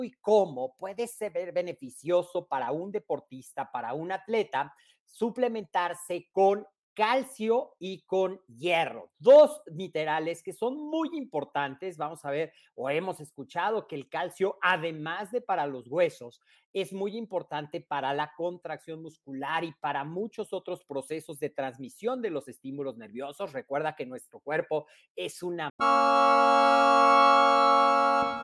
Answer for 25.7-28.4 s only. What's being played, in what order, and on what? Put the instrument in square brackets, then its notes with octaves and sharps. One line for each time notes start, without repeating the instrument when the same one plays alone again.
[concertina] A#3 C#4 C#6 E6 F6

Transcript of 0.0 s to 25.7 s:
y cómo puede ser beneficioso para un deportista, para un atleta, suplementarse con calcio y con hierro. Dos minerales que son muy importantes. Vamos a ver, o hemos escuchado que el calcio, además de para los huesos, es muy importante para la contracción muscular y para muchos otros procesos de transmisión de los estímulos nerviosos. Recuerda que nuestro cuerpo es una